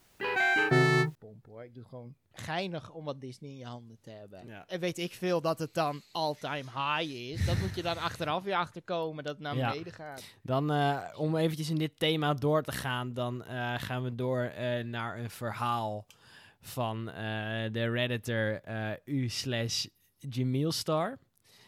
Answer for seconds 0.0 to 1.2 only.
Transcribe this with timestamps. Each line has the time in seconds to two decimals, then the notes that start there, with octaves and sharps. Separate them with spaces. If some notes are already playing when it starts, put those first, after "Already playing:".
0.21 G4 G#4 B4
0.36 F#4 F5 G5
0.56 D#4 G#4 A4
0.71 C3 D#3 F#4 A4